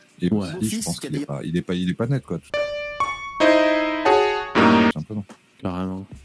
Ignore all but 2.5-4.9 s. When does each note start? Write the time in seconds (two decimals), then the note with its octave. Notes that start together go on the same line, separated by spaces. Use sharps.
2.54 D5
3.00 C#6
3.40 D#4 E4 C5 D#5
4.05 F#4 G#4 C#5 F#5 A5
4.55 F#2 A2 G3 A#3 D#4